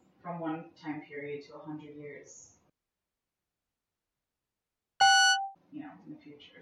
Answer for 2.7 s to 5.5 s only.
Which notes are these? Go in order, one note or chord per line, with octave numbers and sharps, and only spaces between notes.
G5 F#6